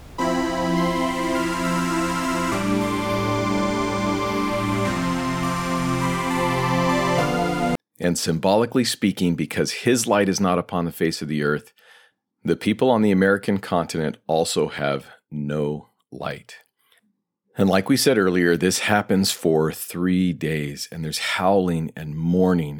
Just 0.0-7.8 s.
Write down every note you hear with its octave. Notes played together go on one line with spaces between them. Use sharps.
F3 C4 E4 B5
C6
F6
E6
E6
A2 G3 D4 D6
C6
D6
C6
C3 F3 C4
D6
B5
A5
D5
D3 F3 B3 F5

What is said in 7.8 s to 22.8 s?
And symbolically speaking, because his light is not upon the face of the earth, the people on the American continent also have no light. And like we said earlier, this happens for three days, and there's howling and mourning.